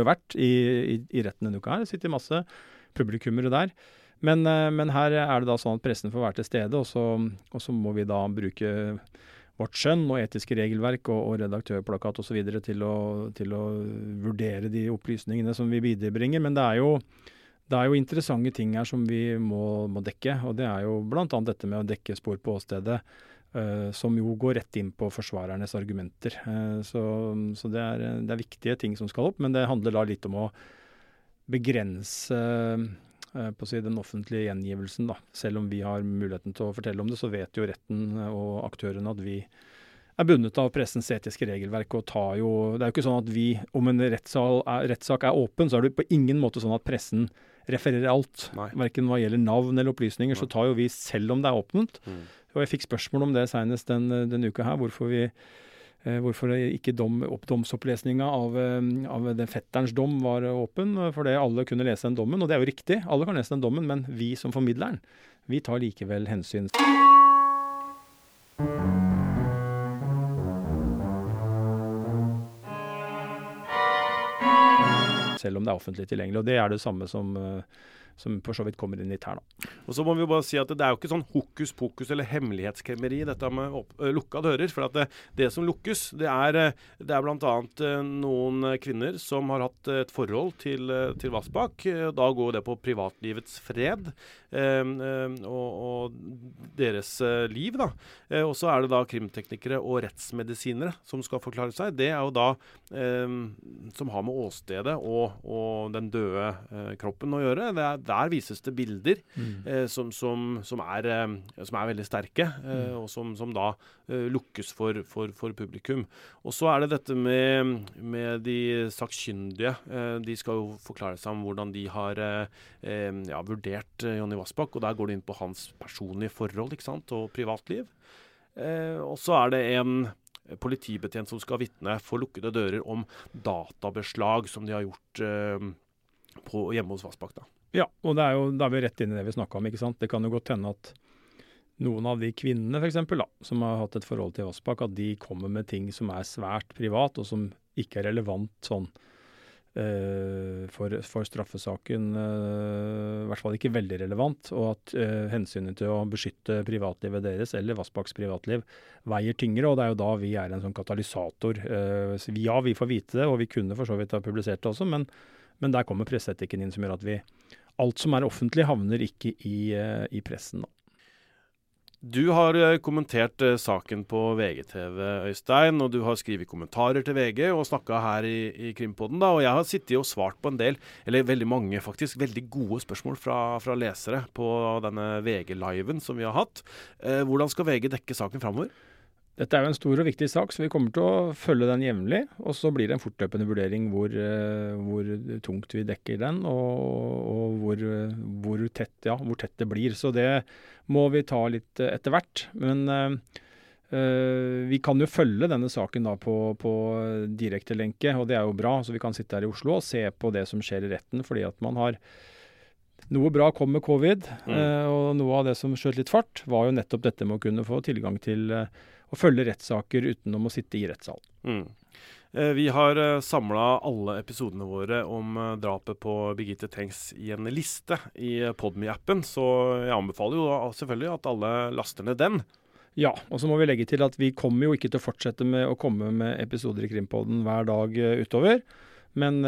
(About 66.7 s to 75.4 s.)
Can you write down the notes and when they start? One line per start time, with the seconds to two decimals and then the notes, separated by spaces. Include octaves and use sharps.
66.74 A#3 C#4
68.59 D3
68.78 F#2
69.10 F#1
69.36 B2
70.01 C#3
70.37 F#2
70.64 D#2
70.78 A#1
70.99 G2
71.26 A2
72.04 A#2
72.64 D3 G#3
73.67 A#4 B4 D5 F#5 C6
74.40 B3 C4 B4 C#5 F5 B5
74.82 B2 D3 G#3 F6 G#6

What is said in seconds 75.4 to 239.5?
selv om det er offentlig tilgjengelig. Og det er det samme som som for så vidt kommer inn litt her, da. Og så må vi jo bare si at det er jo ikke sånn hokus pokus eller hemmelighetskremmeri dette med opp, lukka dører. For det, det som lukkes, det er, det er bl.a. Noen kvinner som har hatt et forhold til, til Vassbakk. Da går det på privatlivets fred og, og, deres liv, da. og så er det da krimteknikere og rettsmedisinere som skal forklare seg. Det er jo da som har med åstedet og, og den døde kroppen å gjøre. Er der vises det bilder mm. eh, som, som, som, er, eh, som, er, veldig sterke, eh, mm. og som, da eh, lukkes for, for, for, publikum. Og så er det dette med, med de sakkyndige. Eh, de skal jo forklare seg om hvordan de har eh, ja, vurdert Jonny Vassbakk, og der går det inn på hans personlige forhold ikke sant, og privatliv. og så er det en politibetjent som skal vitne for lukkede dører om databeslag som de har gjort på, hjemme hos Vassbakk. Ja, og det er jo, da er vi rett inn i det vi snakka om. ikke sant? Det kan jo godt hende at noen av de kvinnene for eksempel, da, som har hatt et forhold til Vassbakk, at de kommer med ting som er svært privat, og som ikke er relevant sånn for, for, straffesaken. Uh, I hvert fall ikke veldig relevant. Og at uh, hensynet til å beskytte privatlivet deres, eller Vassbakks privatliv, veier tyngre. Og det er jo da vi er en sånn katalysator. ja, vi får vite det, og vi kunne for så vidt ha publisert det også, men men der kommer presseetikken inn, som gjør at vi Alt som er offentlig, havner ikke i, uh, i pressen. Da. Du har eh, kommentert eh, saken på VGTV, Øystein, og du har skrevet kommentarer til VG og snakka her i, i Krimpodden. da, og Jeg har sittet og svart på en del, eller veldig mange faktisk, veldig gode spørsmål fra, fra lesere på denne VG-liven som vi har hatt. Eh, hvordan skal VG dekke saken framover? Dette er jo en stor og viktig sak, så vi kommer til å følge den jevnlig. Og så blir det en fortløpende vurdering hvor, øh, hvor tungt vi dekker den, og, og hvor, hvor, tett, ja, hvor, tett, det blir. Så det må vi ta litt etter hvert. Men øh, vi kan jo følge denne saken da på, på direktelenke, og det er jo bra. Så vi kan sitte her i Oslo og se på det som skjer i retten, fordi at man har noe bra kom med covid, mm. og noe av det som skjøt litt fart, var jo nettopp dette med å kunne få tilgang til å følge rettssaker utenom å sitte i rettssalen. Mm. Eh, vi har eh, samla alle episodene våre om eh, drapet på Birgitte Tengs i en liste i Podme-appen, så jeg anbefaler jo selvfølgelig at alle laster ned den. Ja, og så må vi legge til at vi kommer jo ikke til å fortsette med å komme med episoder i Krimpodden hver dag utover. Men